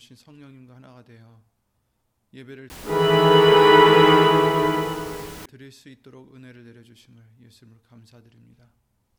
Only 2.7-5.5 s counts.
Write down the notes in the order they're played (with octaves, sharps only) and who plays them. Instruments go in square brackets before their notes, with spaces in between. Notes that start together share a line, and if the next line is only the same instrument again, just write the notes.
[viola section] D#3 E3 G#4 A4 B4 B5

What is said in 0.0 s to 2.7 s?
신 성령님과 하나가 되어 예배를